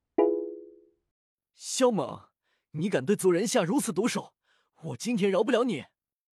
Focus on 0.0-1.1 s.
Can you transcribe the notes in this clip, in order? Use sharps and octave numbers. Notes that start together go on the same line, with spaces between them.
E4 F4 G#4 B4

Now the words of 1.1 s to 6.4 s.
萧猛，你敢对族人下如此毒手，我今天饶不了你！